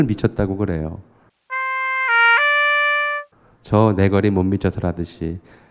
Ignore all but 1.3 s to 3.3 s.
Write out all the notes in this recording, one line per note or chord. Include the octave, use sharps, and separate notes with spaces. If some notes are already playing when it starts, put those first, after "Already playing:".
C5
A#4
D5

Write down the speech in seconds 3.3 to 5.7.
저 내거리 못 미쳐서라듯이